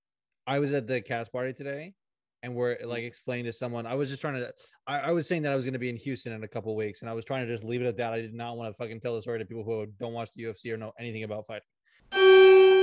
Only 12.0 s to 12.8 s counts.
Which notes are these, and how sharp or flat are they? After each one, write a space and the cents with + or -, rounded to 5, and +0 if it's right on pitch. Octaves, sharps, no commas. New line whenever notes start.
F#4 +40 G5 +0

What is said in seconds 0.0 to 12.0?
I was at the cast party today and we're like explaining to someone I was just trying to I, I was saying that I was going to be in Houston in a couple of weeks and I was trying to just leave it at that. I did not want to fucking tell the story to people who don't watch the UFC or know anything about fighting.